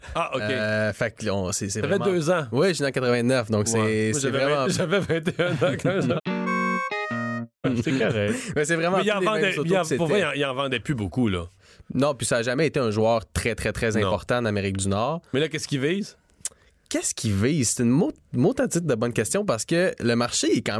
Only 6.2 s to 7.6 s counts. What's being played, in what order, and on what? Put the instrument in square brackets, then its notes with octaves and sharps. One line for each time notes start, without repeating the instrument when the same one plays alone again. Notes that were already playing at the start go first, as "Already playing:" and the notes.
[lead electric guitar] F#3 A#3 [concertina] D4
[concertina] C5 C#6
[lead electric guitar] G#4 [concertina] D#5
[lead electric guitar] A#2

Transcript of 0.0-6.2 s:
Ah, OK. Euh, fait que c'est vraiment... deux ans. Oui, né en 89, donc Ouais. c'est vraiment... j'avais 21 ans quand